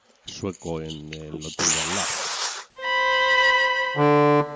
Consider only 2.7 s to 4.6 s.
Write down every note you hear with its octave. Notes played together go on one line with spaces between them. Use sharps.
C5 B5
D3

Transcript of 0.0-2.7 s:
sueco en el hotel de al lado.